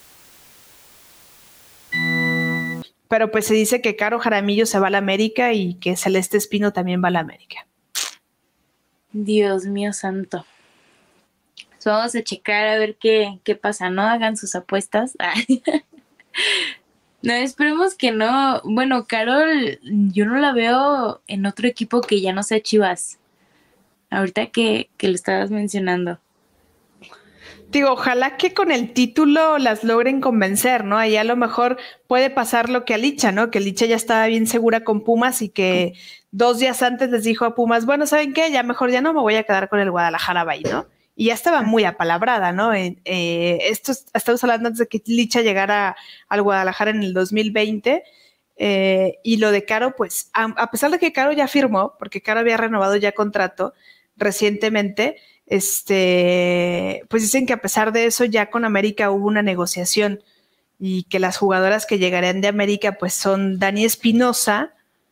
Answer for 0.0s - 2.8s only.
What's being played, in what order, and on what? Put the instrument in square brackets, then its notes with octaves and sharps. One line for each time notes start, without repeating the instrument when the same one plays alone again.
[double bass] E3 B3 [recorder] B6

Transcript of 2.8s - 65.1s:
Pero pues se dice que Caro Jaramillo se va a la América y que Celeste Espino también va a la América. Dios mío santo. vamos a checar a ver qué, qué pasa, ¿no? Hagan sus apuestas. No, esperemos que no. Bueno, Carol, yo no la veo en otro equipo que ya no sea Chivas. Ahorita que, que lo estabas mencionando. Digo, ojalá que con el título las logren convencer, ¿no? Ahí a lo mejor puede pasar lo que a Licha, ¿no? Que Licha ya estaba bien segura con Pumas y que dos días antes les dijo a Pumas, bueno, ¿saben qué? Ya mejor ya no me voy a quedar con el Guadalajara Bay, ¿no? Y ya estaba muy apalabrada, ¿no? Eh, esto estamos hablando antes de que Licha llegara al Guadalajara en el 2020. Eh, y lo de Caro, pues, a, pesar de que Caro ya firmó, porque Caro había renovado ya contrato recientemente, este, pues dicen que a pesar de eso, ya con América hubo una negociación y que las jugadoras que llegarían de América, pues son Dani Espinosa